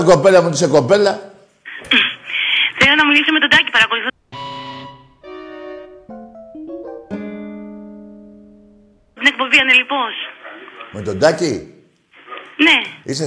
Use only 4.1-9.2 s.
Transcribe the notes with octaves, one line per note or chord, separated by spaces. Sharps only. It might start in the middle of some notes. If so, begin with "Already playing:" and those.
C3 C#5 B5
D#4 F#4 D5
A3 C5 F5 F#5
E5
D#4
E4 F4 C#5
A#4 C5 D5 G5
G#3 D4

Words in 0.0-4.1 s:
κοπέλα μου, είσαι κοπέλα. Θέλω να μιλήσω με τον Τάκη, παρακολουθώ